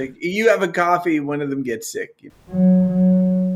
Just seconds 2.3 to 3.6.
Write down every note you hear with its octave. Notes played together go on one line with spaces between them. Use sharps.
F#3
F#3